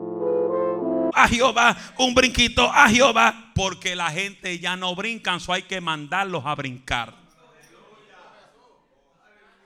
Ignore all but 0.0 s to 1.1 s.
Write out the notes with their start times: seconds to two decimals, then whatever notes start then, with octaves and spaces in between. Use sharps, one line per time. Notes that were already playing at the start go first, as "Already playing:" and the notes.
Already playing: A2 F3
0.19 G#4 B4
0.49 A4 C5
0.80 C4 E4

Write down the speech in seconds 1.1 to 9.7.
a Jehová, un brinquito a Jehová, porque la gente ya no brincan, so hay que mandarlos a brincar.